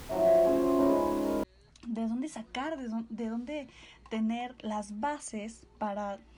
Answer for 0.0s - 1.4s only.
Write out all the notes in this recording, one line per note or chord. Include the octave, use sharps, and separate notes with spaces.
F3 F#3 E5
C#4 G#4 C5
G#3 C#4 D#4 B4
A#4